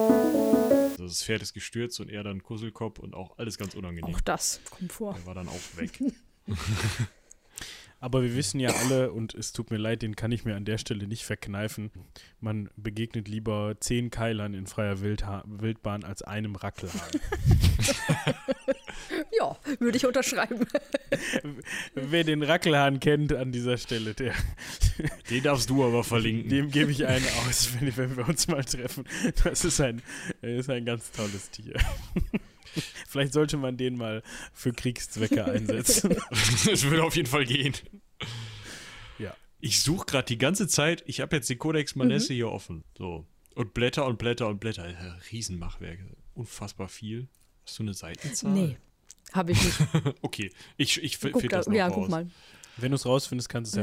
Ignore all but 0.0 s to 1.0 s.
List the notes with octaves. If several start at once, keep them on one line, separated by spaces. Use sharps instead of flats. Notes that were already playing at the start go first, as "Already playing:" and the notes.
Already playing: A3
B3
D#4
A3 C#4
B3
C#4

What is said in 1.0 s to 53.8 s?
Also das Pferd ist gestürzt und er dann Kusselkopf und auch alles ganz unangenehm. Auch das kommt vor. Der war dann auch weg. Aber wir wissen ja alle, und es tut mir leid, den kann ich mir an der Stelle nicht verkneifen, man begegnet lieber zehn Keilern in freier Wildha Wildbahn als einem Rackelhahn. Ja, würde ich unterschreiben. Wer den Rackelhahn kennt an dieser Stelle, der, Den darfst du aber verlinken. dem gebe ich einen aus, wenn, wenn wir uns mal treffen. Das ist ein, das ist ein ganz tolles Tier. Vielleicht sollte man den mal für Kriegszwecke einsetzen. das würde auf jeden Fall gehen. Ja. Ich suche gerade die ganze Zeit, ich habe jetzt den Codex Manesse hier offen. So. Und Blätter und Blätter und Blätter. Riesenmachwerke. Unfassbar viel. Hast du eine Seitenzahl? Nee, habe ich nicht. Okay, ich, ich finde da, das noch ja, raus. guck mal. Wenn du es rausfindest, kannst du es ja.